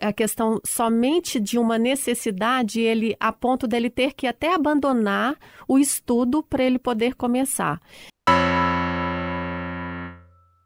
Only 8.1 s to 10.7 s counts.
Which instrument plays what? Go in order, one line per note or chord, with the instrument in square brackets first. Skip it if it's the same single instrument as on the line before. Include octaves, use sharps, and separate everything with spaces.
[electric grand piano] F2 C#5 B5 E6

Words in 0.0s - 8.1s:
a questão somente de uma necessidade, ele a ponto dele ter que até abandonar o estudo para ele poder começar.